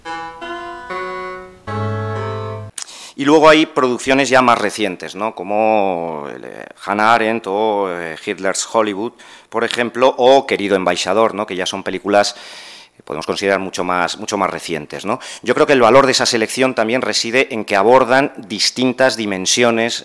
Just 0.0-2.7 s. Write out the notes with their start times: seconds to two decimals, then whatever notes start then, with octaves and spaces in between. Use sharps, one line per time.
0.05 E3
0.41 B3 F4
0.90 F#3
1.68 G#2 A3 C#4
2.15 C3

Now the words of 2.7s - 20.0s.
y luego hay producciones ya más recientes, ¿no? como eh, Hannah Arendt o eh, Hitler's Hollywood, por ejemplo, o Querido Embajador, ¿no? que ya son películas podemos considerar mucho más, mucho más recientes. ¿no? Yo creo que el valor de esa selección también reside en que abordan distintas dimensiones